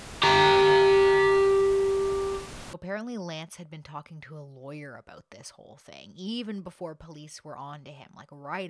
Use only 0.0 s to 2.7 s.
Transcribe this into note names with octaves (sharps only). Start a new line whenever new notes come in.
G4 A#5